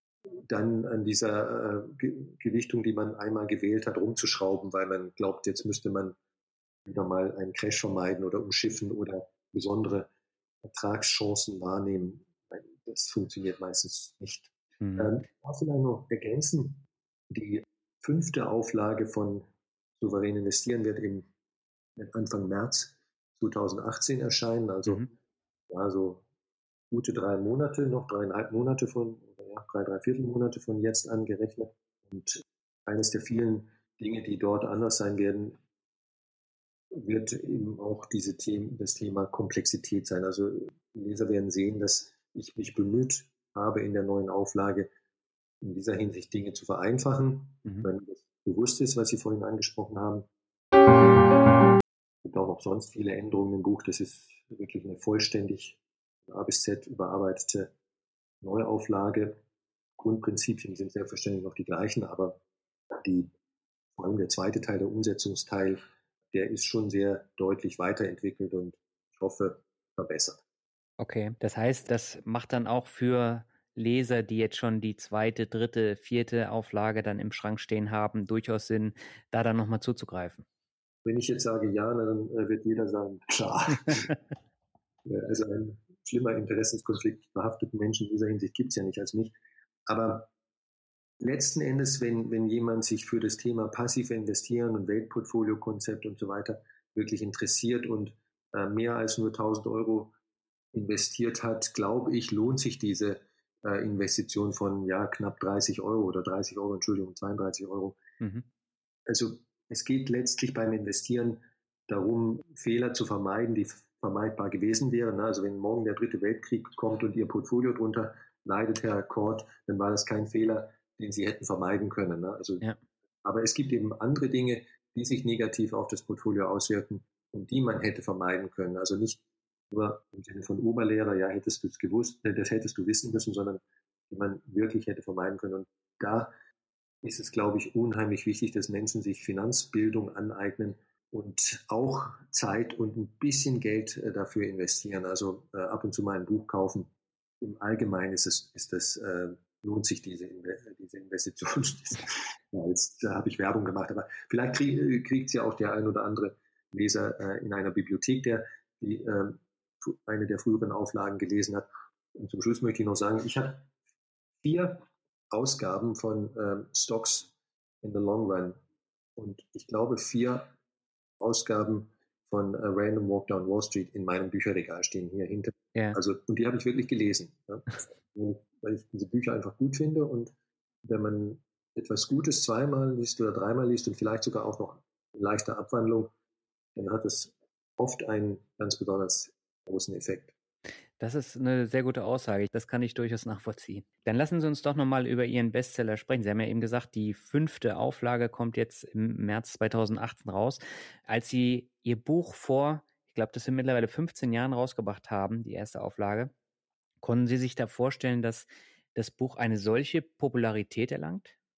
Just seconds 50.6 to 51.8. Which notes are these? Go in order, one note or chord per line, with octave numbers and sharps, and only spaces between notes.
C#4 G4
A#2
G3
A#2
C#4
A#2
G3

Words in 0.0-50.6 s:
dann an dieser äh, Gewichtung, die man einmal gewählt hat, rumzuschrauben, weil man glaubt, jetzt müsste man wieder mal einen Crash vermeiden oder umschiffen oder besondere Ertragschancen wahrnehmen. Das funktioniert meistens nicht. Mhm. Ähm, ich darf vielleicht noch ergänzen, die fünfte Auflage von Souverän investieren wird im Anfang März 2018 erscheinen, also mhm. ja, so gute drei Monate, noch dreieinhalb Monate von, oder ja, drei, drei Viertelmonate von jetzt an gerechnet. Und eines der vielen Dinge, die dort anders sein werden, wird eben auch diese Themen, das Thema Komplexität sein. Also Leser werden sehen, dass ich mich bemüht habe, in der neuen Auflage in dieser Hinsicht Dinge zu vereinfachen, mhm. wenn das bewusst ist, was Sie vorhin angesprochen haben.